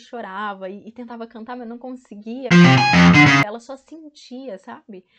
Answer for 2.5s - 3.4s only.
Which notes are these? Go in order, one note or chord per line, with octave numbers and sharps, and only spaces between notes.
F3
C3
G#5
F2
D3
C#3